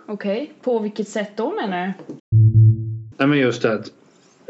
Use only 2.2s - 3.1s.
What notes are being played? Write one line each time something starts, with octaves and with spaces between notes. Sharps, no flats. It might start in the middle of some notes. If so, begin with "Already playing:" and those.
A2
A2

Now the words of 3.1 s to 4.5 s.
Nej men just det att